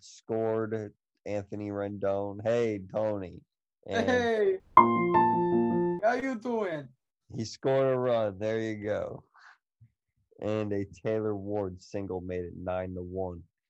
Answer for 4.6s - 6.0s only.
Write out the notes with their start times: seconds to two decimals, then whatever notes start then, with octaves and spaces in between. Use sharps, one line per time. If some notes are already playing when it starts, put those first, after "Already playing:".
4.77 A#2 C6
4.96 F3
5.14 A#2 A5
5.33 F3
5.52 A#2
5.70 F3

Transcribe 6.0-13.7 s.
how you doing? he scored a run. There you go. And a Taylor Ward single made it nine to one.